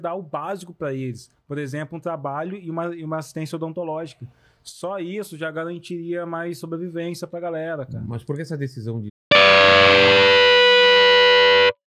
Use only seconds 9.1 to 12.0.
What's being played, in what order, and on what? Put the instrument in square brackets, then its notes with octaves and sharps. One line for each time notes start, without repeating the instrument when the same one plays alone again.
[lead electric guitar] B4 D5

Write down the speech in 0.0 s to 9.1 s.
dá o básico para eles. Por exemplo, um trabalho e uma, e uma assistência odontológica. Só isso já garantiria mais sobrevivência pra galera, cara. Mas por que essa decisão de